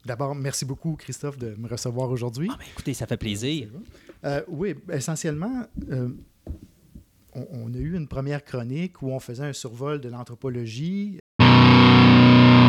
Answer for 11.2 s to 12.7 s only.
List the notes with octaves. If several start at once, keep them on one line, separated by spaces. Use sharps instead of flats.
F#2 B2